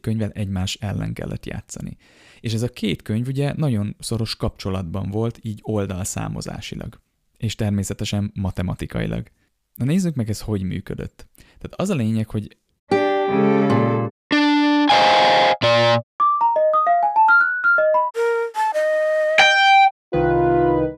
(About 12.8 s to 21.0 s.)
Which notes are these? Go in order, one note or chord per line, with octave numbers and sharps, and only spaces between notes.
D4 G4
C#3 G#3 A4
A#2
D4
C5 D#5 F5 G#5
A#2 D5
D6
A#5
D#5
D#6
F5
G#5
A5
F6
F#6
F6
D#5
B5
A#4
A5
D#5
G5
C2 D#3 F4 B4